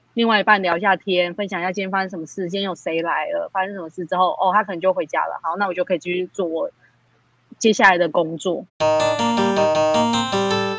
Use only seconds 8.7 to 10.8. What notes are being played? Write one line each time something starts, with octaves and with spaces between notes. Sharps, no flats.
D#3
D4
A#3
G3
D#3
D#3
A#3
C4
G3
A4